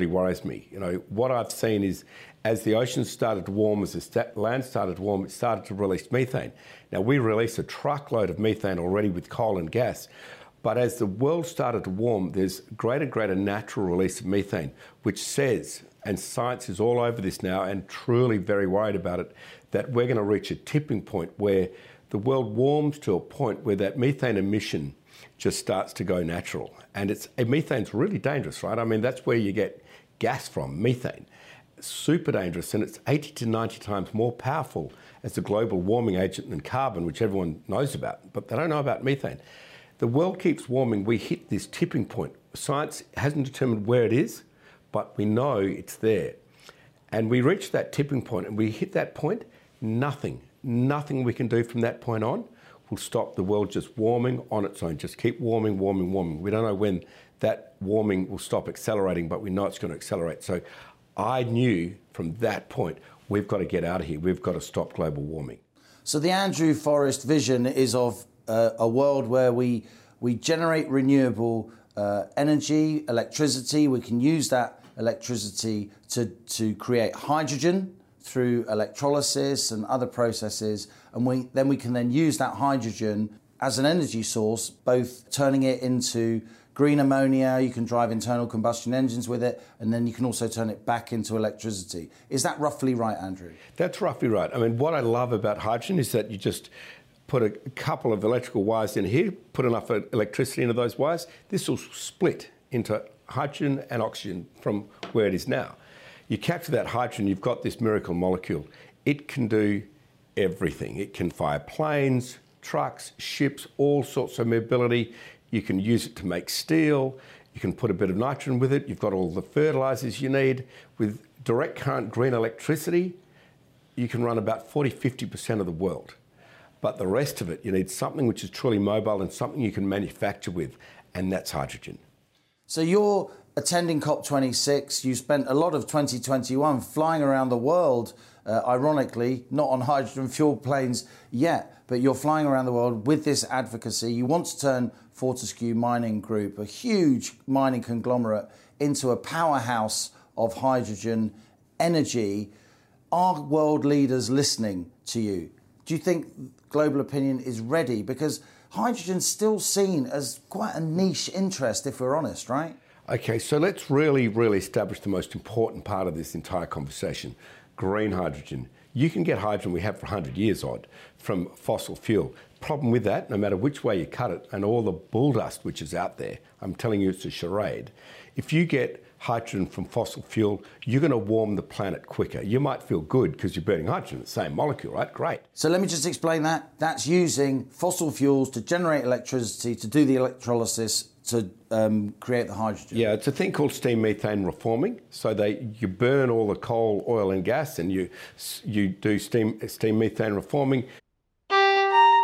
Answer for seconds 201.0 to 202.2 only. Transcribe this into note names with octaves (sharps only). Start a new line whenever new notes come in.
G4
A#5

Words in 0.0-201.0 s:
worries me. You know, what I've seen is as the oceans started to warm, as the land started to warm, it started to release methane. Now we release a truckload of methane already with coal and gas. But as the world started to warm, there's greater, greater natural release of methane, which says, and science is all over this now and truly very worried about it, that we're going to reach a tipping point where the world warms to a point where that methane emission just starts to go natural. And it's methane's really dangerous, right? I mean, that's where you get gas from, methane. Super dangerous, and it's 80 to 90 times more powerful as a global warming agent than carbon, which everyone knows about, but they don't know about methane. The world keeps warming. We hit this tipping point. Science hasn't determined where it is, but we know it's there. And we reach that tipping point and we hit that point, nothing, nothing we can do from that point on will stop the world just warming on its own. Just keep warming, warming, warming. We don't know when that warming will stop accelerating, but we know it's going to accelerate. So I knew from that point, we've got to get out of here. We've got to stop global warming. So the Andrew Forrest vision is of a world where we we generate renewable uh, energy, electricity. We can use that electricity to to create hydrogen through electrolysis and other processes, and we then we can then use that hydrogen as an energy source, both turning it into green ammonia, you can drive internal combustion engines with it, and then you can also turn it back into electricity. Is that roughly right, Andrew? That's roughly right. I mean, what I love about hydrogen is that you just put a couple of electrical wires in here, put enough electricity into those wires, this will split into hydrogen and oxygen from where it is now. You capture that hydrogen, you've got this miracle molecule. It can do everything. It can fire planes, trucks, ships, all sorts of mobility. You can use it to make steel. You can put a bit of nitrogen with it. You've got all the fertilizers you need. With direct current green electricity, you can run about 40 50% of the world. But the rest of it, you need something which is truly mobile and something you can manufacture with, and that's hydrogen. So you're attending COP26. You spent a lot of 2021 flying around the world, uh, ironically, not on hydrogen fuel planes yet, but you're flying around the world with this advocacy. You want to turn Fortescue Mining Group, a huge mining conglomerate, into a powerhouse of hydrogen energy. Are world leaders listening to you? Do you think global opinion is ready? Because hydrogen's still seen as quite a niche interest, if we're honest, right? Okay, so let's really, really establish the most important part of this entire conversation green hydrogen. You can get hydrogen we have for 100 years odd from fossil fuel. Problem with that, no matter which way you cut it, and all the bull dust which is out there, I'm telling you it's a charade. If you get hydrogen from fossil fuel, you're going to warm the planet quicker. You might feel good because you're burning hydrogen, the same molecule, right? Great. So let me just explain that. That's using fossil fuels to generate electricity, to do the electrolysis, to um, create the hydrogen. Yeah, it's a thing called steam methane reforming. So they you burn all the coal, oil, and gas, and you you do steam steam methane reforming.